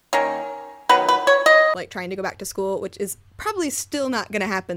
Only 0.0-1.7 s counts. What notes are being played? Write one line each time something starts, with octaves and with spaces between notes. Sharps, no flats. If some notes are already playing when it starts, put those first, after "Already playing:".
D#3 A#3 C#4
D#3 F#3 B3 B4
B4
C#5
D#5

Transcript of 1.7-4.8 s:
like trying to go back to school, which is probably still not going to happen